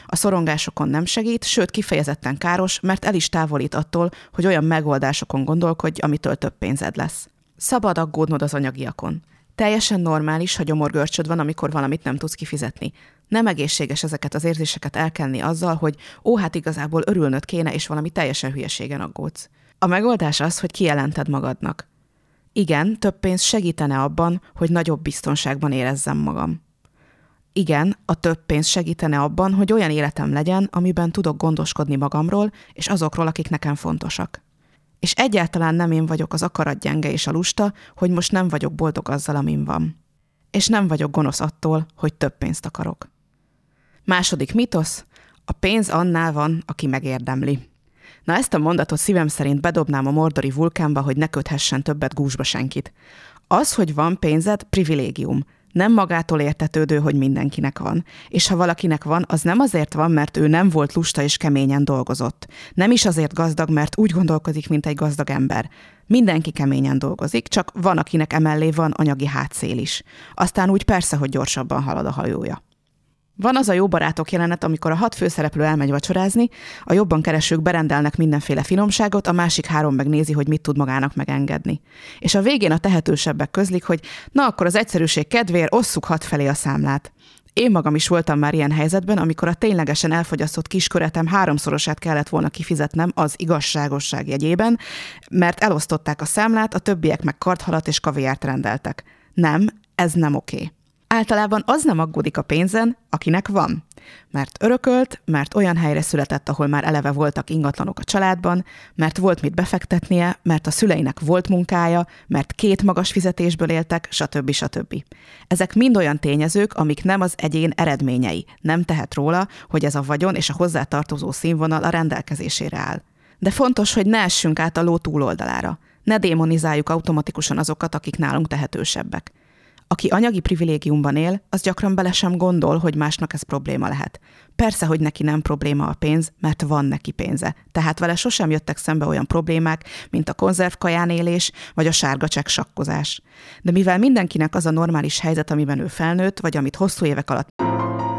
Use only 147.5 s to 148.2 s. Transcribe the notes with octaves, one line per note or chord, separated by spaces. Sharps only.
A2 F3 C4 A#5
C6
A#5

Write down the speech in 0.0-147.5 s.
A szorongásokon nem segít, sőt kifejezetten káros, mert el is távolít attól, hogy olyan megoldásokon gondolkodj, amitől több pénzed lesz. Szabad aggódnod az anyagiakon. Teljesen normális, ha gyomorgörcsöd van, amikor valamit nem tudsz kifizetni. Nem egészséges ezeket az érzéseket elkenni azzal, hogy ó, hát igazából örülnöd kéne, és valami teljesen hülyeségen aggódsz. A megoldás az, hogy kijelented magadnak. Igen, több pénz segítene abban, hogy nagyobb biztonságban érezzem magam. Igen, a több pénz segítene abban, hogy olyan életem legyen, amiben tudok gondoskodni magamról és azokról, akik nekem fontosak. És egyáltalán nem én vagyok az akaratgyenge és a lusta, hogy most nem vagyok boldog azzal, amin van. És nem vagyok gonosz attól, hogy több pénzt akarok. Második mitosz, a pénz annál van, aki megérdemli. Na ezt a mondatot szívem szerint bedobnám a mordori vulkánba, hogy ne köthessen többet gúzsba senkit. Az, hogy van pénzed, privilégium. Nem magától értetődő, hogy mindenkinek van. És ha valakinek van, az nem azért van, mert ő nem volt lusta és keményen dolgozott. Nem is azért gazdag, mert úgy gondolkozik, mint egy gazdag ember. Mindenki keményen dolgozik, csak van, akinek emellé van anyagi hátszél is. Aztán úgy persze, hogy gyorsabban halad a hajója. Van az a jó barátok jelenet, amikor a hat főszereplő elmegy vacsorázni, a jobban keresők berendelnek mindenféle finomságot, a másik három megnézi, hogy mit tud magának megengedni. És a végén a tehetősebbek közlik, hogy na akkor az egyszerűség kedvéért osszuk hat felé a számlát. Én magam is voltam már ilyen helyzetben, amikor a ténylegesen elfogyasztott kisköretem háromszorosát kellett volna kifizetnem az igazságosság jegyében, mert elosztották a számlát, a többiek meg karthalat és kaviárt rendeltek. Nem, ez nem oké. Okay. Általában az nem aggódik a pénzen, akinek van. Mert örökölt, mert olyan helyre született, ahol már eleve voltak ingatlanok a családban, mert volt mit befektetnie, mert a szüleinek volt munkája, mert két magas fizetésből éltek, stb. stb. Ezek mind olyan tényezők, amik nem az egyén eredményei. Nem tehet róla, hogy ez a vagyon és a hozzátartozó színvonal a rendelkezésére áll. De fontos, hogy ne essünk át a ló túloldalára. Ne démonizáljuk automatikusan azokat, akik nálunk tehetősebbek. Aki anyagi privilégiumban él, az gyakran bele sem gondol, hogy másnak ez probléma lehet. Persze, hogy neki nem probléma a pénz, mert van neki pénze. Tehát vele sosem jöttek szembe olyan problémák, mint a konzervkaján élés, vagy a sárga csekk sakkozás. De mivel mindenkinek az a normális helyzet, amiben ő felnőtt, vagy amit hosszú évek alatt